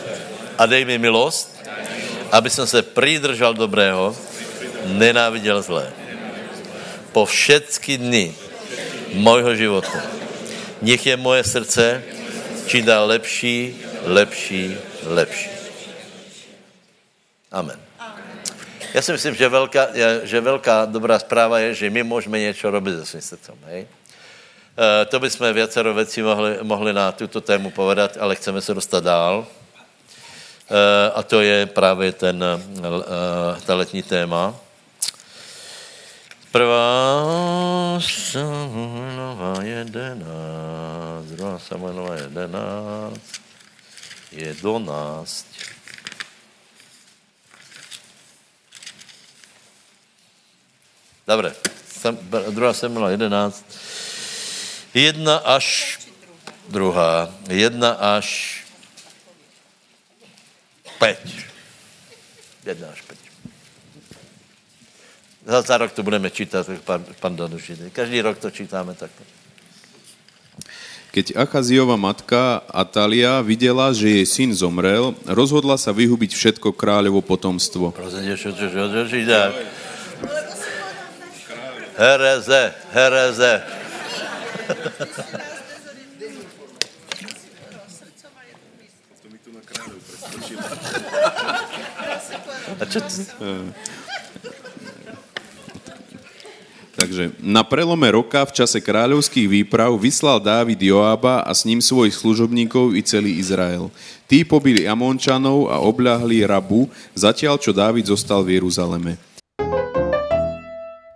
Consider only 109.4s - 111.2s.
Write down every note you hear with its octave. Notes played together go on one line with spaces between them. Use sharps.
E1 G#4
C5
B4
D2 D3 F3 C5
D5
E1 E5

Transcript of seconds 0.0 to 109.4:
a dej mi milost, aby jsem se přidržal dobrého, nenáviděl zlé. Po všechny dny mojho života. Nech je moje srdce čím dál lepší, lepší, lepší. Amen. Já si myslím, že velká, že velká dobrá zpráva je, že my můžeme něco robit se svým srdcem. Hej? E, to bychom věcero věcí mohli, mohli na tuto tému povedat, ale chceme se dostat dál. E, a to je právě ten, e, ta letní téma. Prvá Samuelova jedenáct, druhá Samuelova jedenáct, jedenáct. Dobre, Sam, druhá Samuelova jedenáct, jedna až druhá, jedna až pět. Jedna až pět. Za, za rok to budeme čítat, pan, pan Danuši. Každý rok to čítáme takto. Keď Achaziova matka Atalia videla, že jej syn zomrel, rozhodla sa vyhubiť všetko kráľovo potomstvo. Prosím, čo, čo, čo, čo, čo, Hereze, hereze. A čo Takže na prelome roka v čase kráľovských výprav vyslal Dávid Joába a s ním svojich služobníkov i celý Izrael. Tí pobili Amončanov a obľahli Rabu, zatiaľ čo Dávid zostal v Jeruzaleme.